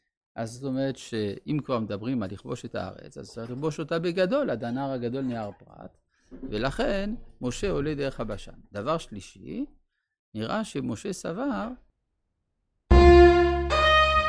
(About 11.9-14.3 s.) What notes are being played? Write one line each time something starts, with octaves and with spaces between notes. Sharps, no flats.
C#2 F4
D#5